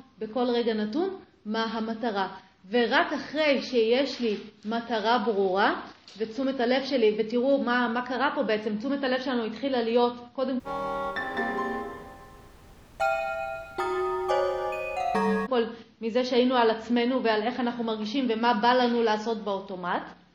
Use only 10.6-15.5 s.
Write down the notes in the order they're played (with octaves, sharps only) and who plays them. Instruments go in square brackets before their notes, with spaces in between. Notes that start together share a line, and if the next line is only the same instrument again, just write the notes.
[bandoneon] D#3 G3 C#4
[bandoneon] E2 C4 [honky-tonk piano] A6
[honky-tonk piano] G3 A#3 A6
C6
[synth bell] E5 G5 F6 D#7
F#4 G5 A#5 D#6 A6
C5 C#5 D#5 G#5 D6
D#7
F5 F#5
G3 A4 A#5 C#6 G#6 A#6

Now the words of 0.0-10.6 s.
בכל רגע נתון מה המטרה. ורק אחרי שיש לי מטרה ברורה, ותשומת הלב שלי, ותראו מה, מה קרה פה בעצם, תשומת הלב שלנו התחילה להיות קודם